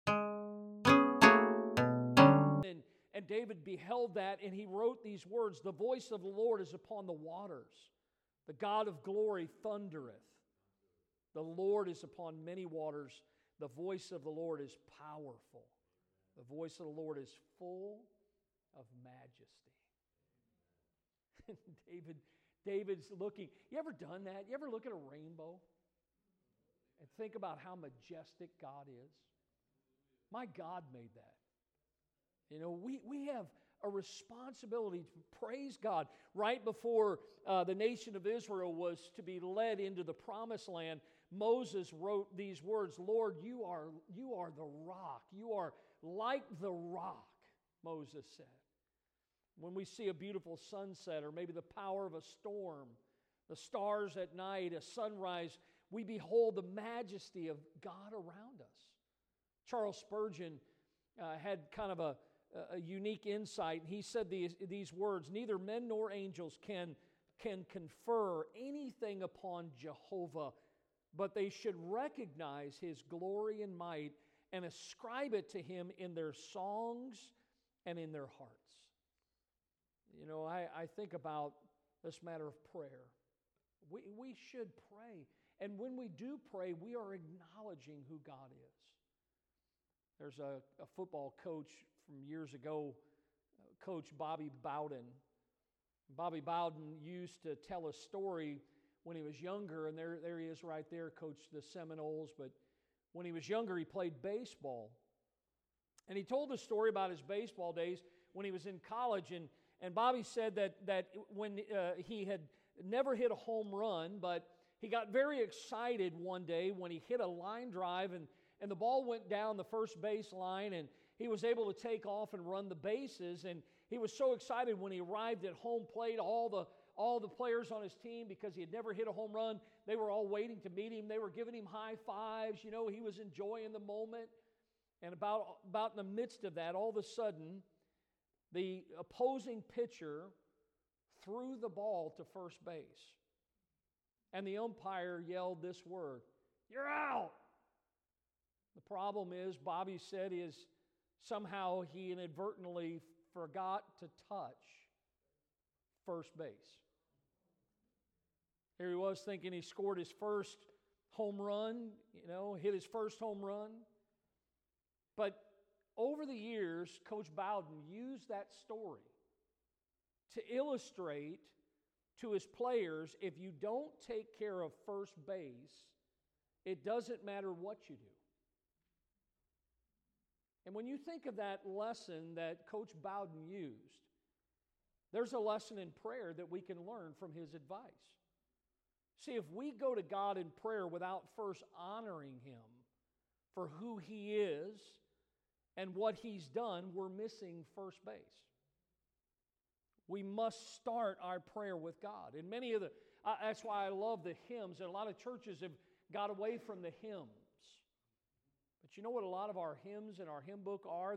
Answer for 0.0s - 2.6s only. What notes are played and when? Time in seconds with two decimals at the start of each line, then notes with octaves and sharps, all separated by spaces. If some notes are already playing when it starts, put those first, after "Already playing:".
0.07 G#3
0.85 B3 C#4 G#4
1.21 A3 A#3 E4 F#4 G#4 C#5
1.77 B2
2.17 D3 F#3 G3 C#4